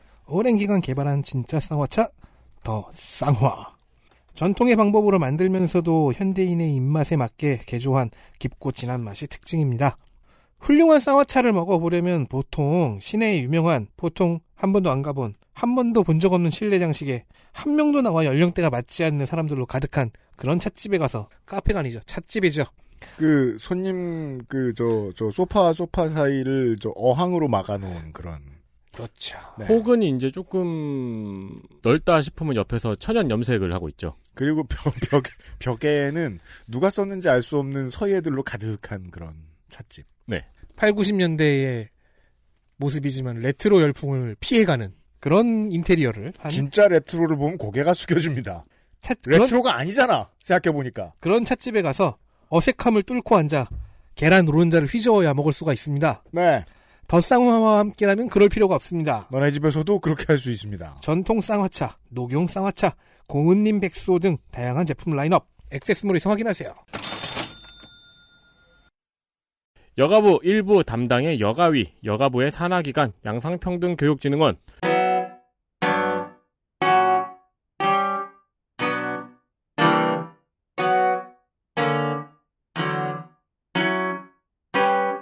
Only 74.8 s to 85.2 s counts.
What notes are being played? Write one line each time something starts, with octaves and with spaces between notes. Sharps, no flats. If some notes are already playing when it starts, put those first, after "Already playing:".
F#3 B3 E4
G2 F#3 B3 D4
A#2 F#3 C#4 F#4
G3 C#4 G4
B2 F#3 B3 D4
C#3 E3 G3 A#3 D4
F#3 B3 F#4 C#5
D3 A#3 C#4
E2 D3 F#3
F#3 C#4 E4
G3 C#4 G4 B4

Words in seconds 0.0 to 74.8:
오랜 기간 개발한 진짜 쌍화차 더 쌍화. 전통의 방법으로 만들면서도 현대인의 입맛에 맞게 개조한 깊고 진한 맛이 특징입니다. 훌륭한 쌍화차를 먹어보려면 보통 시내에 유명한 보통 한 번도 안 가본 한 번도 본 적 없는 실내 장식에 한 명도 나와 연령대가 맞지 않는 사람들로 가득한 그런 찻집에 가서 카페가 아니죠 찻집이죠. 그 손님 그 저저 소파 소파 사이를 저 어항으로 막아놓은 그런. 그렇죠. 네. 혹은 이제 조금 넓다 싶으면 옆에서 천연 염색을 하고 있죠. 그리고 벽, 벽 벽에는 누가 썼는지 알 수 없는 서예들로 가득한 그런 찻집. 8, 90년대의 모습이지만 레트로 열풍을 피해가는 그런 인테리어를 한 진짜 레트로를 보면 고개가 숙여집니다. 찻, 그런, 레트로가 아니잖아. 생각해 보니까. 그런 찻집에 가서 어색함을 뚫고 앉아 계란 노른자를 휘저어야 먹을 수가 있습니다. 네. 더 쌍화와 함께라면 그럴 필요가 없습니다. 너네 집에서도 그렇게 할 수 있습니다. 전통 쌍화차, 녹용 쌍화차, 고운님 백소 등 다양한 제품 라인업 액세스몰에서 확인하세요. 여가부 일부 담당의 여가위, 여가부의 산하기관, 양상평등교육진흥원,